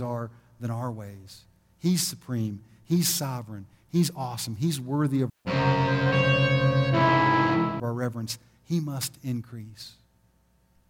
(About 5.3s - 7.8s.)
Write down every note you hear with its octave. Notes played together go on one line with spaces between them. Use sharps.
F1 F#2 C#3 C5
C#5
G#2 E3 E4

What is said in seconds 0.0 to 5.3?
are than our ways. He's supreme. He's sovereign. He's awesome. He's worthy of